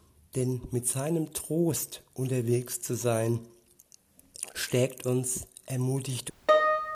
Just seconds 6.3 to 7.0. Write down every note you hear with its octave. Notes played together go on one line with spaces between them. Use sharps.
D#5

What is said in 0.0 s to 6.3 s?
Denn mit seinem Trost unterwegs zu sein, stärkt uns, ermutigt